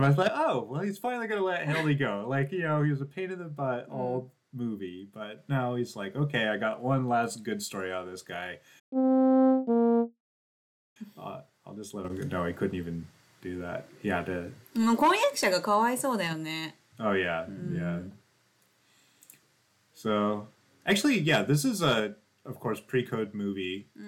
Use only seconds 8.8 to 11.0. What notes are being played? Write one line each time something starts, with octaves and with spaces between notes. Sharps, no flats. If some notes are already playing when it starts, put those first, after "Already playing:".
C4
A#3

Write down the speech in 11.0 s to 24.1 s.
Uh, I'll just let him go. No, he couldn't even do that. He had to. もう婚約者がかわいそうだよね。Oh, yeah. Yeah. So, actually, yeah, this is a, of course, pre code movie.